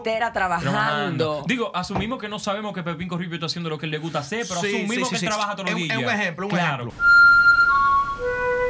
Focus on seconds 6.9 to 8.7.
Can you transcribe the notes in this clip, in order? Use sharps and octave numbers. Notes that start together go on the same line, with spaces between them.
F6
C#6
B4